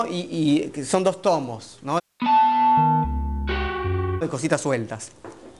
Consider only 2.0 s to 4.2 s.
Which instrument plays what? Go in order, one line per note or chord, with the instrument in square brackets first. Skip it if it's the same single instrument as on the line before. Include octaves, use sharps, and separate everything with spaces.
[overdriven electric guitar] B3 A5
[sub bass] D#3
C#2
[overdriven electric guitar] F#4 G4
[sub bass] F#2